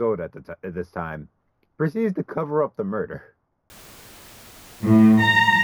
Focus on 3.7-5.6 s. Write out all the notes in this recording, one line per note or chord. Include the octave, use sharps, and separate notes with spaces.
A2
A#5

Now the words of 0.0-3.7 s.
old at the t- at this time, proceeds to cover up the murder.